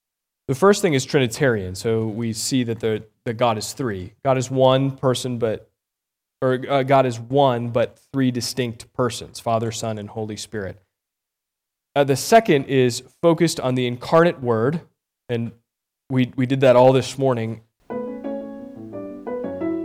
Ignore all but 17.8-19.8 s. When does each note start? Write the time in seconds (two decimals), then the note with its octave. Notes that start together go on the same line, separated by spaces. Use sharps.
17.90 A3 B3 B4
18.07 C#4
18.24 A3 C#4 C#5
18.41 C#4
18.59 B3
18.76 A2
18.92 G3 D4 D5
19.09 B3
19.26 B3 B4
19.44 F#2 C#4 C#5
19.61 F#3 E4 E5